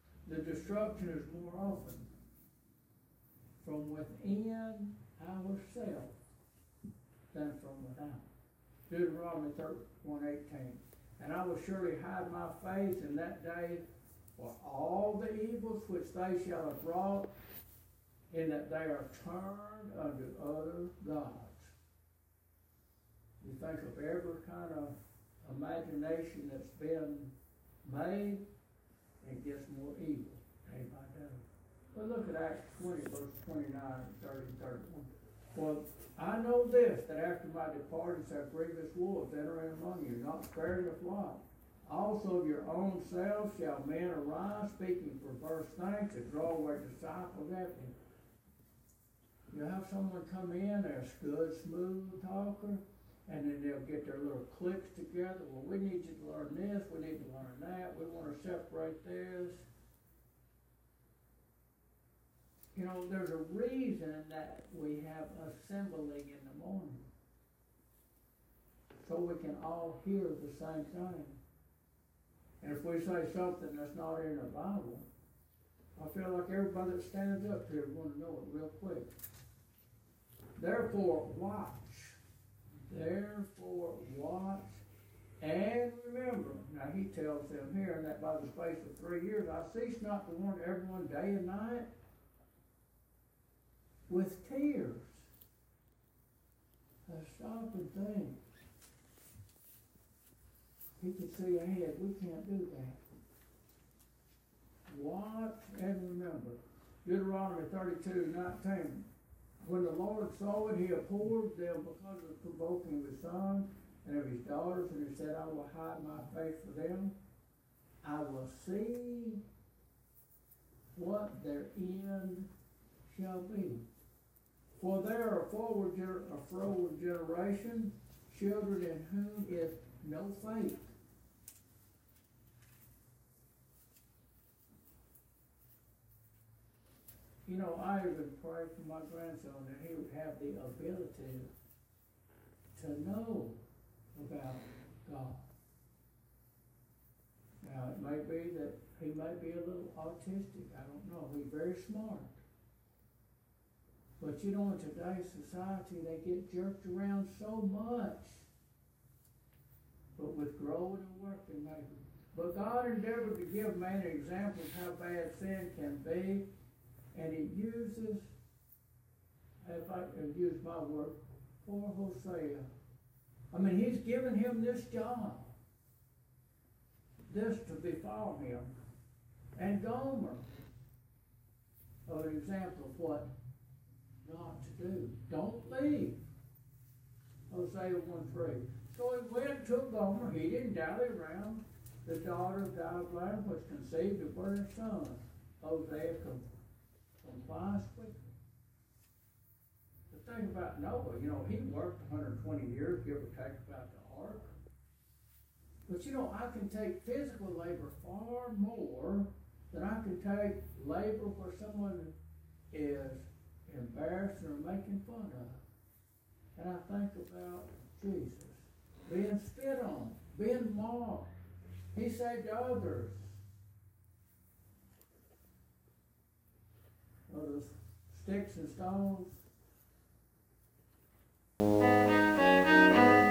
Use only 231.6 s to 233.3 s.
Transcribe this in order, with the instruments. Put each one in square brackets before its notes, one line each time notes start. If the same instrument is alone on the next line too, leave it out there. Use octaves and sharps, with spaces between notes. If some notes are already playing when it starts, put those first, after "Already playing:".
Already playing: [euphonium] G#2
[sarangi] B3
D#4
[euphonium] F#2 [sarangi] C#4
[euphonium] F#2 [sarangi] D#4
[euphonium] G#2 [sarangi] B3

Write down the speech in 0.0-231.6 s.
the destruction is more often from within ourselves than from without. Deuteronomy 31 18. And I will surely hide my face in that day for all the evils which they shall have wrought, in that they are turned unto other gods. You think of every kind of imagination that's been made, it gets more evil day by day. But look at Acts 20, verse 29, 30, 31. For I know this, that after my departing shall grievous wolves enter in among you, not sparing the flock. Also of your own selves shall men arise, speaking perverse things, to draw away disciples after them. You have someone come in, they're a good, smooth talker, and then they'll get their little cliques together. Well, we need you to learn this, we need to learn that, we want to separate this. You know, there's a reason that we have assembling in the morning. So we can all hear the same thing. And if we say something that's not in the Bible, I feel like everybody that stands up here want to know it real quick. Therefore, watch. Therefore, watch. And remember, now he tells them here that by the space of three years, I cease not to warn everyone day and night with tears. Now stop and think. He could see ahead. We can't do that. Watch and remember. Deuteronomy 32, 19. When the Lord saw it, he abhorred them because of provoking his son and of his daughters, and he said, I will hide my face for them. I will see what their end shall be. For they are a forward, a forward generation, children in whom is no faith. You know, I even prayed for my grandson that he would have the ability to know about God. Now, it may be that he may be a little autistic. I don't know. He's very smart. But you know, in today's society, they get jerked around so much. But with growing and working, maybe. But God endeavored to give man an example of how bad sin can be, and He uses, if I can use my word, for Hosea. I mean, He's given him this job, this to befall him, and Gomer, an example of what not to do. Don't leave. Hosea 1 3. So he went, to Gomer, he didn't dally around. The daughter of Diblaim was conceived of her son. Hosea quickly. The thing about Noah, you know, he worked 120 years, give or take, about the ark. But you know, I can take physical labor far more than I can take labor where someone is embarrassed or making fun of. And I think about Jesus being spit on, being mocked. He saved others. Those sticks and stones